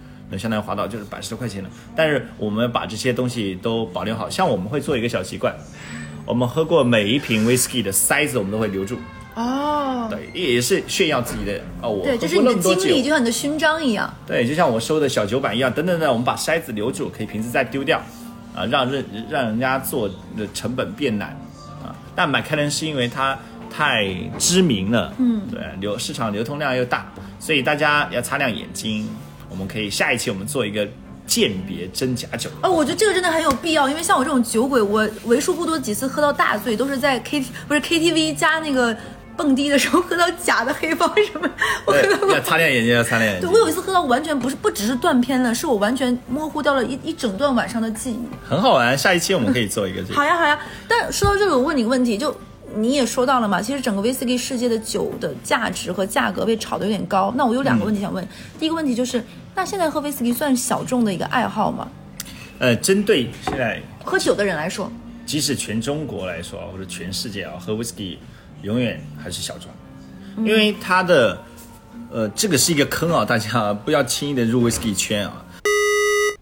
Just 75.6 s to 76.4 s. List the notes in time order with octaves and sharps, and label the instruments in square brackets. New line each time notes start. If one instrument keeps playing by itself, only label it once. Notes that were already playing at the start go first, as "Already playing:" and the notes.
[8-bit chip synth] G#4 B6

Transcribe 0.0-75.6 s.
那相当于划到就是百十多块钱了。但是我们把这些东西都保留好，像我们会做一个小习惯，我们喝过每一瓶 whisky 的塞子我们都会留住，哦，对，也是炫耀自己的哦，我对，就是你的经历，就像你的勋章一样。对，就像我收的小酒板一样，等等等，我们把筛子留住，可以瓶子再丢掉，啊，让人让人家做的成本变难，啊，但买开伦是因为它太知名了，嗯，对，流市场流通量又大，所以大家要擦亮眼睛。我们可以下一期我们做一个 鉴别真假酒，哦，我觉得这个真的很有必要，因为像我这种酒鬼，我为数不多几次喝到大醉，都是在 K T 不是 K T V 加那个 蹦迪的时候喝到假的黑帮什么，我喝到对，要擦亮眼睛，要擦亮眼睛对我。有一次喝到完全不是不只是断片了，是我完全模糊掉了一一整段晚上的记忆。很好玩，下一期我们可以做一个这个。好呀好呀，但说到这个，我问你个问题，就你也说到了嘛，其实整个威士忌世界的酒的价值和价格被炒得有点高。那我有两个问题想问，第一个问题就是，那现在喝威士忌算小众的一个爱好吗？呃，针对现在喝酒的人来说，即使全中国来说啊，或者全世界啊，喝 whisky 永远还是小众，因为它的 呃，这个是一个坑啊，大家不要轻易的入 whisky 圈啊。